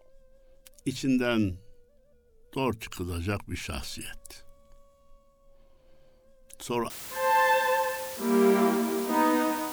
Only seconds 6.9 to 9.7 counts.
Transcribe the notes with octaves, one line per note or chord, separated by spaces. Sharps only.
C5 A5
G3 A#3 E4 G4
B3 D#4